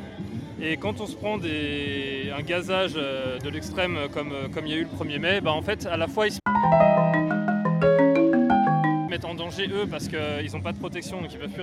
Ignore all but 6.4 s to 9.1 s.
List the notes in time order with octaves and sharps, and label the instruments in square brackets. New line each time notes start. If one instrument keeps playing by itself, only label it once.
[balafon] G#3 [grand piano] B5
[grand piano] A#5
[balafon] E3 [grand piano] G5
[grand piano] E5
[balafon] G3 [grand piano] D#5
[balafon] E3
D#4
G#3
G#3
E3
[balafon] G#4 [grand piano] C#5
[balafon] C#4
E4
B3
[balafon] G#3 [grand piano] G5
[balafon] D#3
D#4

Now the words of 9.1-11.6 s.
mettent en danger eux parce qu'ils n'ont pas de protection donc ils ne peuvent plus